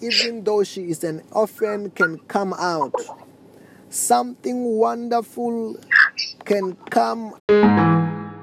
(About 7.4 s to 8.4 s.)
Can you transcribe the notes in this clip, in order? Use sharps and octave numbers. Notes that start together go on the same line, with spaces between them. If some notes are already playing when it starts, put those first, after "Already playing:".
G#3
G#2
E3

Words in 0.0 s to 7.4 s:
even though she is an orphan can come out. Something wonderful can come